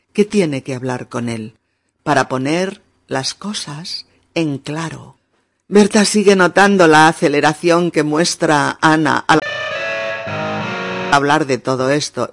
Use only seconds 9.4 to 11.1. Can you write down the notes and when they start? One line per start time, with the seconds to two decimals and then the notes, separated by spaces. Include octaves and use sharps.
9.42 D5 D#5
9.71 C#5 E5
10.27 G#2 D#3
10.61 F#3 A#3